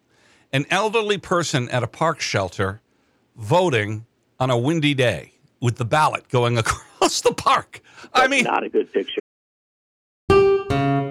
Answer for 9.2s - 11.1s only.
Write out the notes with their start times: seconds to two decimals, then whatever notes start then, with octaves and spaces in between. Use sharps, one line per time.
10.30 G4
10.70 C#3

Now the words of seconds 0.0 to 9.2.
An elderly person at a park shelter voting on a windy day with the ballot going across the park. I mean, not a good picture.